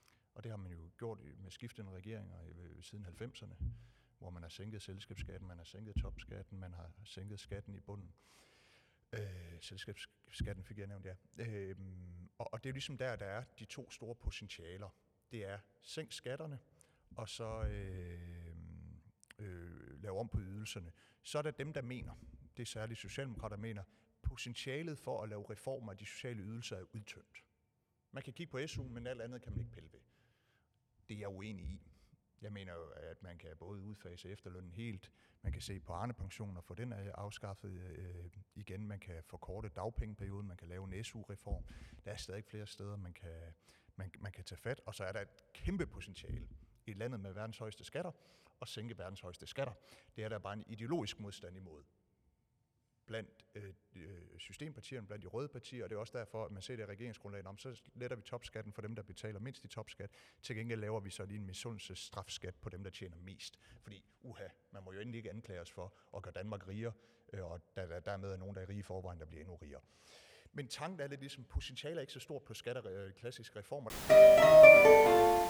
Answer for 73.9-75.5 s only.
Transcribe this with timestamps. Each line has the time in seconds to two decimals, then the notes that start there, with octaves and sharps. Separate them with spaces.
74.09 G3 B3 D#5
74.37 E5
74.42 D#3 D#5
74.63 D5
74.74 G3 B3
74.85 A4
75.06 A2 F4